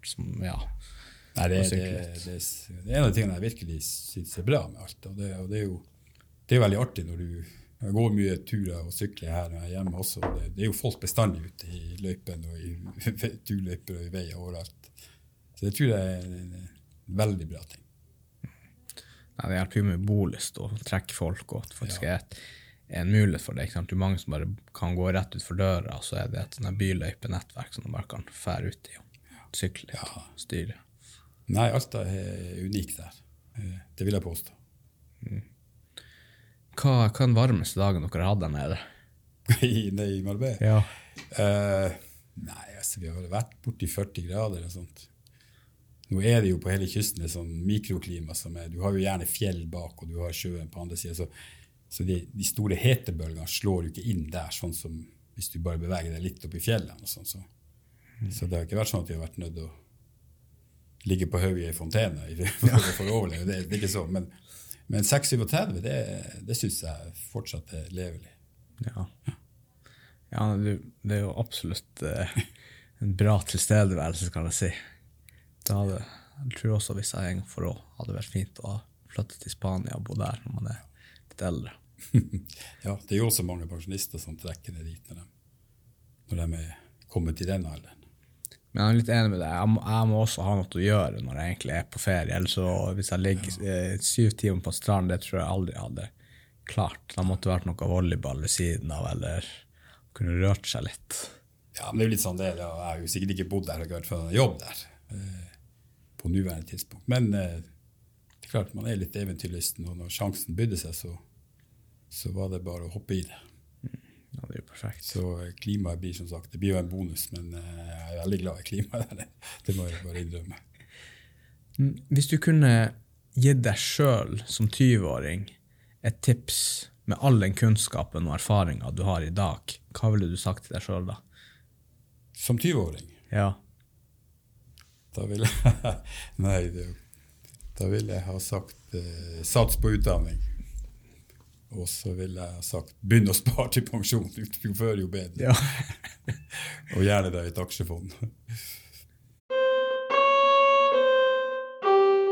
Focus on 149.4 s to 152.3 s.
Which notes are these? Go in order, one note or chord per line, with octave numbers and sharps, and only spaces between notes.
C5
C#5
C5
G4